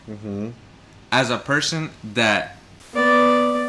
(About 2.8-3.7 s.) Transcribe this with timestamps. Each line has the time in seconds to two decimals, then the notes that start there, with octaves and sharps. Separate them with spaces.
2.94 B3 D5